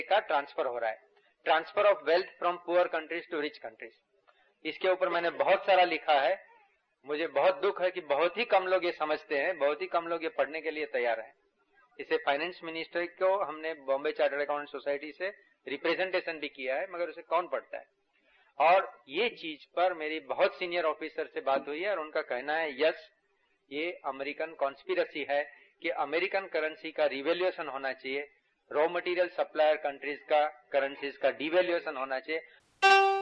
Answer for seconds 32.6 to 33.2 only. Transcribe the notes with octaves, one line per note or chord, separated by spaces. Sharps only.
G4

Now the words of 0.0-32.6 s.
का ट्रांसफ़र हो रहा है। Transfer of wealth from poor countries to rich countries इसके ऊपर मैंने बहुत सारा लिखा है। मुझे बहुत दुख है कि बहुत ही कम लोग ये समझते हैं, बहुत ही कम लोग ये पढ़ने के लिए तैयार हैं। इसे फाइनेंस मिनिस्टर को हमने बॉम्बे चार्टर्ड अकाउंट सोसाइटी से रिप्रेजेंटेशन भी किया है, मगर उसे कौन पढ़ता है? और ये चीज़ पर मेरी बहुत सीनियर ऑफिसर से बात हुई है और उनका कहना है, यस, ये अमेरिकन कॉन्स्पिरसी है कि अमेरिकन करेंसी का रिवेल्यूएशन होना चाहिए रॉ मटेरियल सप्लायर कंट्रीज़ का करेंसीज का डिवेल्यूएशन होना चाहिए